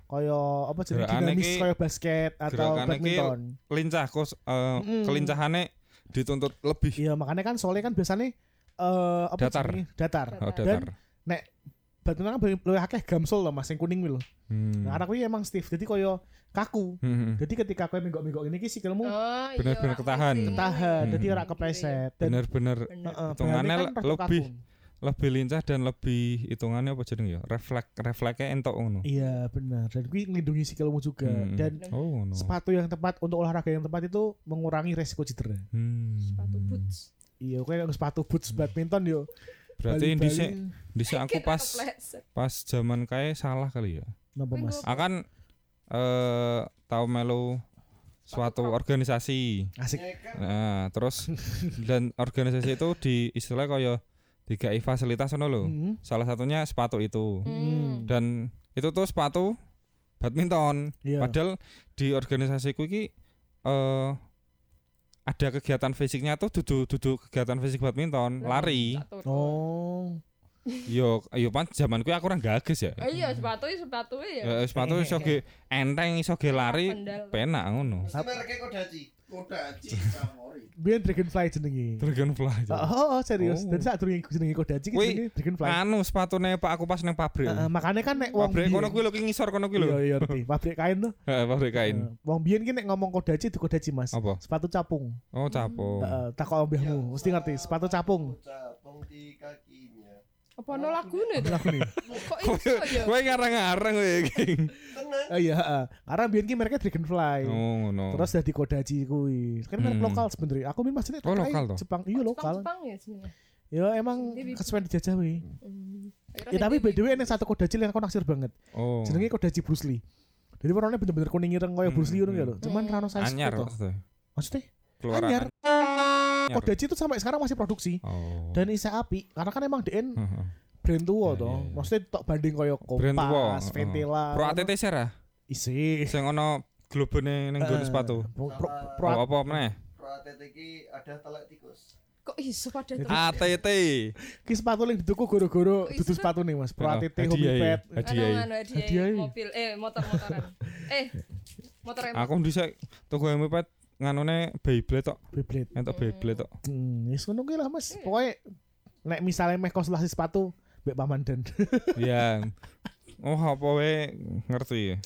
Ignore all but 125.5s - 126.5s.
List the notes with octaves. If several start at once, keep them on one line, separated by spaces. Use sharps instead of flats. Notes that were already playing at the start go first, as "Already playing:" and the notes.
D4
C#4
C#4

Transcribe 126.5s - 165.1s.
Kodachi itu sampai sekarang masih produksi. Oh. Dan isa api karena kan emang DN Heeh. Brand tua Ya, toh. ya, ya. Maksudnya tok banding koyo. Kompas, heeh. Ventela. Pro ATT Sera. Isi. Sing ono globene ning nggon Eh, sepatu. Pro, pro, pro, Oh, apa meneh? Pro ATT ki ada telek tikus. Kok iso pada? ATT. ki sepatu yang dituku goro-goro dudu sepatu nih Mas. Pro Heeh, ATT Hobi ya. Pet. Hadiah. Anu anu hadiah Hadiah. mobil eh motor-motoran. Eh motor yang Aku dhisik tuku MP4 nganune Beyblade tok. Beyblade. Entuk Beyblade tok. Hmm, wis ngono ki lah Mas. Pokoknya nek misalnya meh konsultasi sepatu Mbak Paman dan Ya. Oh, apa wae ngerti.